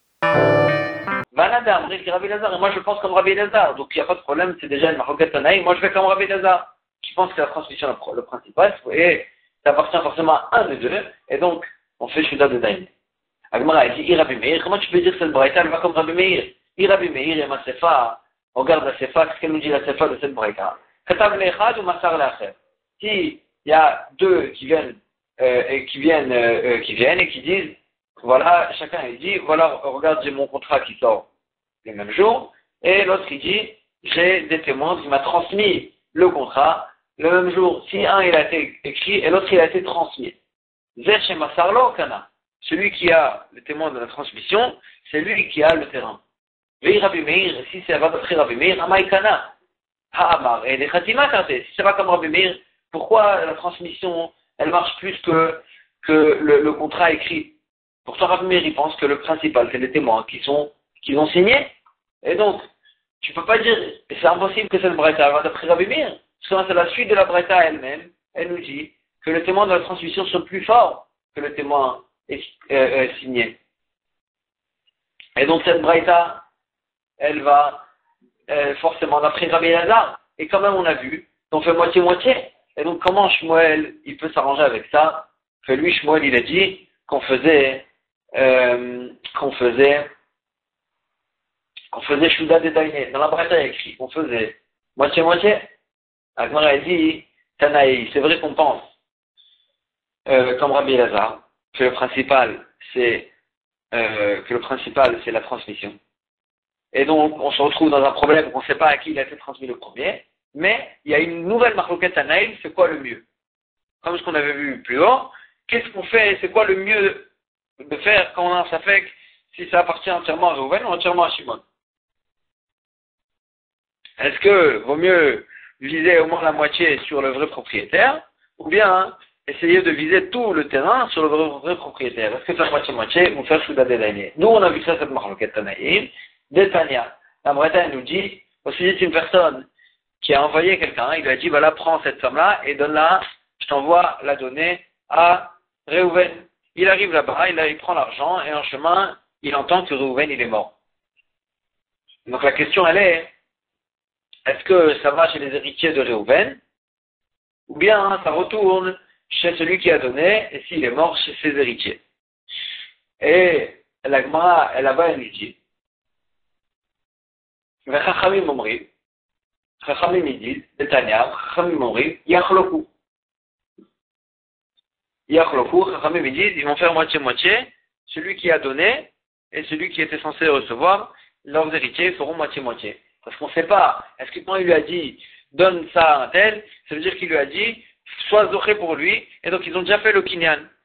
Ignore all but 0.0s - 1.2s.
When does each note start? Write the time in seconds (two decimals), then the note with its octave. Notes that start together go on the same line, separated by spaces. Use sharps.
0.23 E3 D5 G#5 A#5
0.34 A1 D2 D3
0.68 D#4
1.07 G3 C4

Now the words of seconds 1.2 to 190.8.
Vanada, dit Rabbi Lazar, et moi je pense comme Rabbi Lazar. Donc il n'y a pas de problème, c'est déjà une maroquette moi je fais comme Rabbi Lazar, qui pense que la transmission est le principal, et ça appartient forcément à un des deux, et donc on fait Shuda de Daïn. Agmara, il dit, Rabbi Meir, comment tu peux dire que cette braïta, elle va comme Rabbi Meir? Rabbi Meir et Masefa, On regarde la Sefa, qu'est-ce qu'elle nous dit la Sefa de cette braïta? Ou Masar Si il y a deux qui viennent, euh, et qui viennent, euh, euh, qui viennent et qui disent, voilà, chacun il dit, voilà, regarde, j'ai mon contrat qui sort le même jour, et l'autre il dit, j'ai des témoins qui m'a transmis le contrat le même jour. Si un il a été écrit et l'autre il a été transmis. Celui qui a le témoin de la transmission, c'est lui qui a le terrain. Rabbi Meir, si c'est d'après Rabbi Meir, Amaikana. Ha'amar. Et les Khatima Si c'est pas comme Rabbi Meir, pourquoi la transmission, elle marche plus que, que le, contrat écrit? Pourtant, Rabbi Meir, il pense que le principal, c'est les témoins qui sont, qui ont signé. Et donc, tu peux pas dire, c'est impossible que cette Breta va d'après Rabbi Meir. Parce que c'est la suite de la Breta elle-même. Elle nous dit que le témoin de la transmission sont plus fort que le témoin est, euh, euh, signé. Et donc, cette Breta, elle va euh, forcément d'après Rabbi Lazar. Et quand même, on a vu, on fait moitié-moitié. Et donc, comment Shmuel, il peut s'arranger avec ça? Que lui, Shmuel, il a dit qu'on faisait, euh, qu'on faisait, qu'on faisait de Dans la Breta, il écrit qu'on faisait moitié-moitié. Agmar a dit, Tanaï, c'est vrai qu'on pense, euh, comme Rabbi Lazar, que le principal, c'est, euh, le principal, c'est la transmission. Et donc, on se retrouve dans un problème où on ne sait pas à qui il a été transmis le premier, mais il y a une nouvelle marloquette Naïl, c'est quoi le mieux? Comme ce qu'on avait vu plus haut, qu'est-ce qu'on fait? C'est quoi le mieux de faire quand on a un si ça appartient entièrement à Reuven ou entièrement à Shimon Est-ce que vaut mieux viser au moins la moitié sur le vrai propriétaire, ou bien essayer de viser tout le terrain sur le vrai, propriétaire? Est-ce que c'est moitié-moitié ou faire Souda Nous, on a vu ça, cette marloquette à Naïl. Détania. La Bretagne nous dit, aussi c'est une personne qui a envoyé quelqu'un, il lui a dit, voilà, prends cette somme-là et donne-la, je t'envoie la donner à Réhouven. Il arrive là-bas, il, prend l'argent et en chemin, il entend que Reuven, il est mort. Donc la question, elle est, est-ce que ça va chez les héritiers de Reuven ou bien ça retourne chez celui qui a donné et s'il est mort, chez ses héritiers? Et l'agma, là-bas, elle lui dit, Chachamim Omri, Chachamim Idil, Yachloku. Yachloku, Chachamim disent, ils vont faire moitié-moitié, celui qui a donné et celui qui était censé recevoir, leurs héritiers feront moitié-moitié. Parce qu'on ne sait pas, est-ce que quand il lui a dit, donne ça à un tel, ça veut dire qu'il lui a dit, sois zoché pour lui, et donc ils ont déjà fait le kinyan.